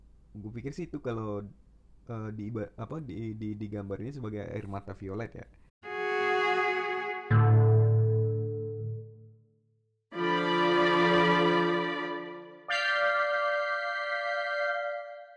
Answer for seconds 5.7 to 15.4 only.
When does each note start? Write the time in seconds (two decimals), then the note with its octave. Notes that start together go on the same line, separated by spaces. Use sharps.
5.87 F#4 G#4
7.31 A2 D3
10.15 D3 F3 D5 B5
12.68 D5 F5 G6 B6 C7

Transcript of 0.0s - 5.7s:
gue pikir sih itu kalau uh, di apa di di digambarnya sebagai air mata violet ya.